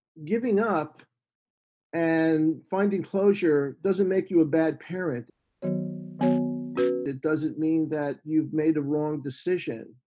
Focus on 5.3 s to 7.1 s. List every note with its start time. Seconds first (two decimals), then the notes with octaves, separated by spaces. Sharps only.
5.62 D#3 F#3 B3 F#4 C#5
6.19 D#3 F#3 B3 F#4 C#5
6.76 C#4 F#4 B4